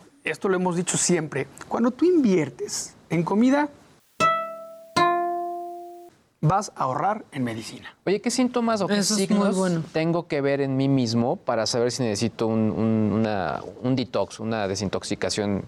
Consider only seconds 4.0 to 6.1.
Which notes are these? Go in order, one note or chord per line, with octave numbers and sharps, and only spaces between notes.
E5
F4